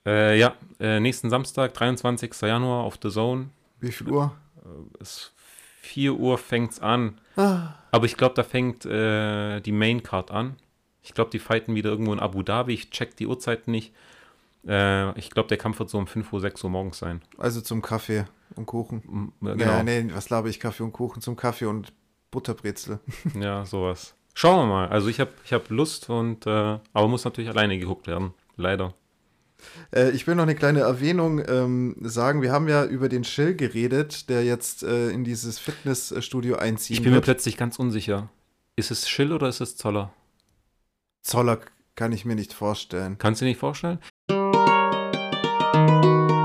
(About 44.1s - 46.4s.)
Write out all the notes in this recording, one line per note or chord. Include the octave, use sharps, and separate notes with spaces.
G3
A#4
C#5
D#5
G5
D5
A#4
D#5
D#3
B4
F#4
A#4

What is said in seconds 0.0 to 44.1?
Äh, ja, äh, nächsten Samstag, 23. Januar auf The Zone. wie viel Uhr? Es 4 Uhr fängt's an. Ah, Aber ich glaube, da fängt äh, die Main Card an. Ich glaube, die fighten wieder irgendwo in Abu Dhabi. Ich check die Uhrzeiten nicht. Äh, ich glaube, der Kampf wird so um 5 Uhr, 6 Uhr morgens sein. also zum Kaffee und Kuchen. Äh, Ja, nee, was laber ich? Kaffee und Kuchen zum Kaffee und Butterbrezel. Ja, sowas. Schauen wir mal. Also ich habe ich hab Lust und äh, aber muss natürlich alleine geguckt werden. Leider. Äh, ich will noch eine kleine Erwähnung ähm, sagen. Wir haben ja über den Schill geredet, der jetzt äh, in dieses Fitnessstudio einziehen Ich bin mir wird. plötzlich ganz unsicher. Ist es Schill oder ist es Zoller? Zoller kann ich mir nicht vorstellen. Kannst du dir nicht vorstellen?